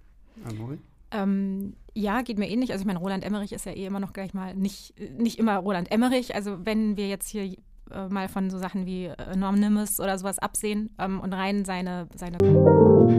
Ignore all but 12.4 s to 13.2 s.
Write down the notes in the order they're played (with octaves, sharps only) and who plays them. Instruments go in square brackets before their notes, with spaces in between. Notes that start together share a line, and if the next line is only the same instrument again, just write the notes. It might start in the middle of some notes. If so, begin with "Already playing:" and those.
Already playing: [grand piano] G2 [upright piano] G4
[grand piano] D#3
[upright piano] C5
[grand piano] D#4 [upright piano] A#4
[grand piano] A3 [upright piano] A4
[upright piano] G4
[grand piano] A#2 [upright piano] F4